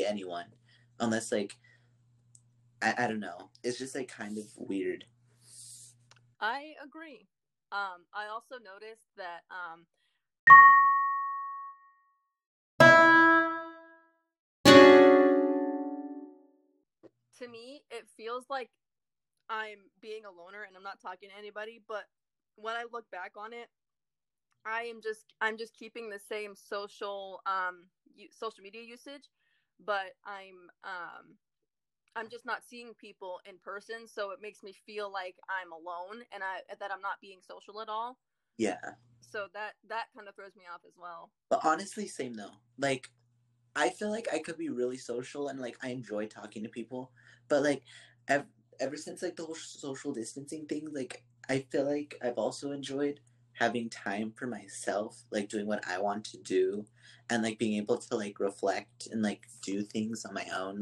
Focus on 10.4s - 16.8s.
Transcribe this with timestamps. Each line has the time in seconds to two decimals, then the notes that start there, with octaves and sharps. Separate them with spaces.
10.47 C#6 A#6
12.80 E4
14.65 C#4 D4 F#4 G#4